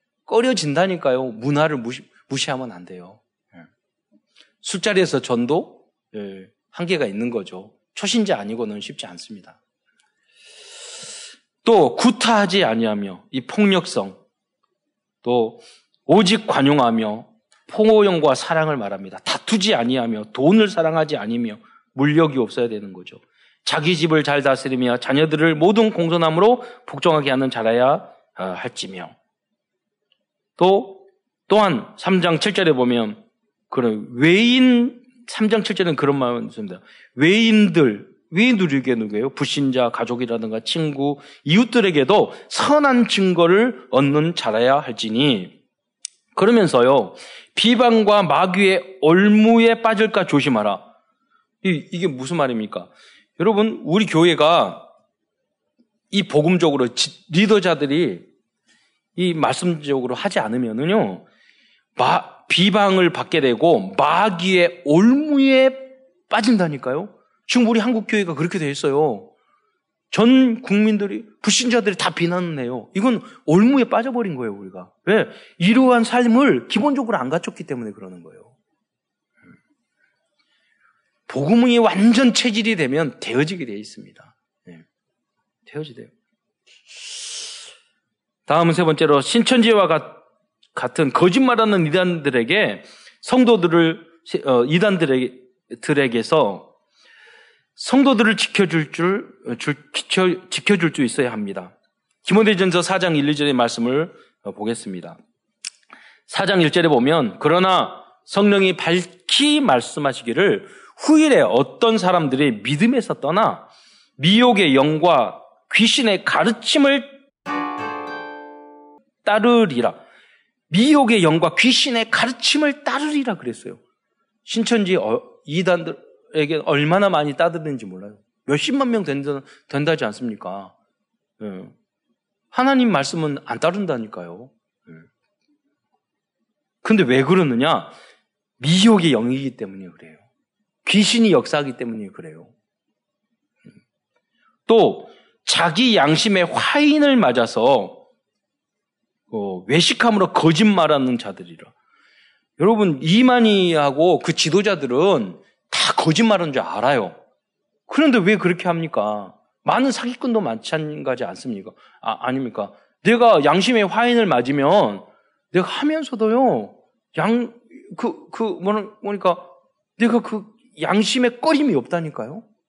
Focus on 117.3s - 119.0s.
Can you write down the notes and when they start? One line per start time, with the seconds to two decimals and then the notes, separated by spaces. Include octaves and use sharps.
117.46 D4 F4 F#4 G#4 B4 D5
117.78 G#4 A4 C5 D5
118.07 G5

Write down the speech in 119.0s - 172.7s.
따르리라. 미혹의 영과 귀신의 가르침을 따르리라 그랬어요. 신천지 어, 이단들에게 얼마나 많이 따르는지 몰라요. 몇십만 명 된다, 된다지 않습니까? 예. 하나님 말씀은 안 따른다니까요. 예. 근데 왜 그러느냐? 미혹의 영이기 때문에 그래요. 귀신이 역사하기 때문에 그래요. 음. 또 자기 양심의 화인을 맞아서 어, 외식함으로 거짓말하는 자들이라. 여러분 이만희하고 그 지도자들은 다 거짓말하는 줄 알아요. 그런데 왜 그렇게 합니까? 많은 사기꾼도 마찬가지 않습니까? 아, 아닙니까? 내가 양심의 화인을 맞으면 내가 하면서도요, 양, 그, 그, 뭐니까, 내가 그 양심의 꺼림이 없다니까요?